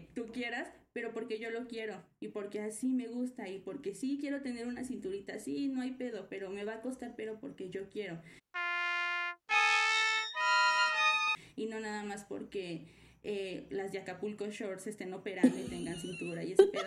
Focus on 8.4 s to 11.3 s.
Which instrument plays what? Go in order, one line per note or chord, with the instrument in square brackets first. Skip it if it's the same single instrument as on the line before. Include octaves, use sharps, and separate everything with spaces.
[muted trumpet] F4
[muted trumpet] A4 [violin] G#5 D#6
[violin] A6 A#6
[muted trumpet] D#5 [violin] B5 F6
[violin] A5 D#6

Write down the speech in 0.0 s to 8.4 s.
tú quieras, pero porque yo lo quiero y porque así me gusta y porque sí quiero tener una cinturita, sí, no hay pedo, pero me va a costar, pero porque yo quiero